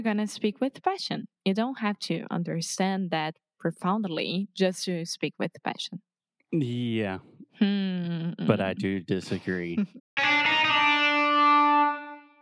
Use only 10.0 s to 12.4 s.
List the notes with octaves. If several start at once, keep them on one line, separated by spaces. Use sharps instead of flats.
C#4
D4
D#4
D#4
D4